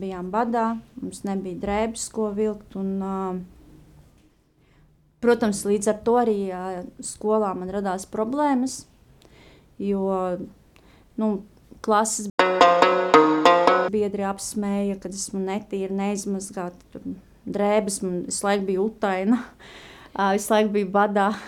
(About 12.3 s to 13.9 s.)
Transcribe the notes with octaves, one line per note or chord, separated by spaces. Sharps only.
F#3
F3
F#3
D#3
F3
F#3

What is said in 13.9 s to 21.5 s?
biedri apsmēja, ka esmu netīra, neizmazgāta drēbes, man visu laiku bija utaina, visu laiku bija badā.